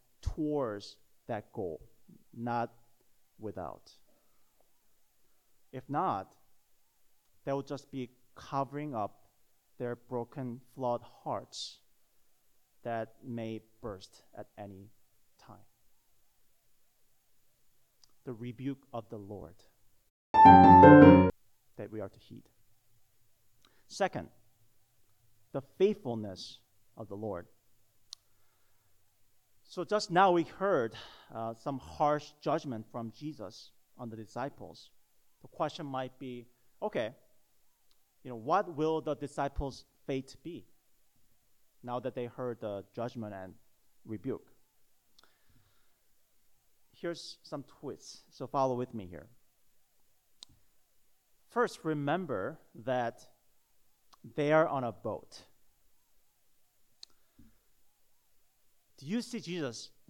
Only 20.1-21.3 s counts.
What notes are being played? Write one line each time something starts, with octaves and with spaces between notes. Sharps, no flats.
A5
F#2 G5
F#2 A5
D3 C5
F#2 A#4